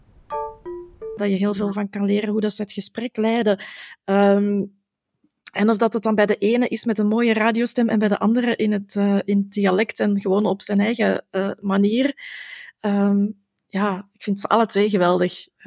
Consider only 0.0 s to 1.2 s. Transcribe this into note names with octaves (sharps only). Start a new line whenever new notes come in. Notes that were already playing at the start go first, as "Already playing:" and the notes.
A4 D5 A5 D6
F4
A4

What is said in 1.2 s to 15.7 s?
dat je heel veel van kan leren, hoe dat ze het gesprek leiden. Ehm, en of dat het dan bij de ene is met een mooie radiostem en bij de andere in het, uh, in het dialect en gewoon op zijn eigen uh, manier. Um, ja, ik vind ze alle twee geweldig.